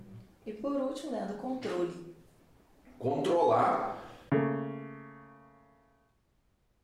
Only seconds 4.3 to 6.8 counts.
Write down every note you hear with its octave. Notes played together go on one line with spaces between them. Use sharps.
C#3 A3 A#3